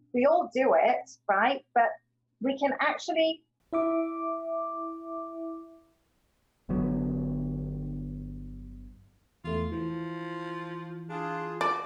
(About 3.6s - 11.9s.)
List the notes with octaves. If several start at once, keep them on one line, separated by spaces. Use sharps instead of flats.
E4 E5 D6
G1 D3 F#3 B3
E2 A3 F4
E3 F3
D4 F4 G#4
F#4 D5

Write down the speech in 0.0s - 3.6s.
we all do it right? But we can actually